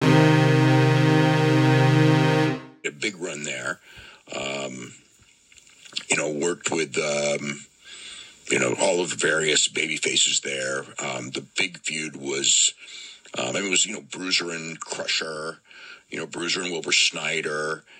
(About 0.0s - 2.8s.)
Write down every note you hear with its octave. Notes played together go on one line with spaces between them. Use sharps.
C3 D#3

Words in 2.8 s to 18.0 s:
had a big run there. Um, you know, worked with, um, you know, all of the various baby faces there. Um, the big feud was, um, I mean, it was, you know, Bruiser and Crusher, you know, Bruiser and Wilbur Snyder.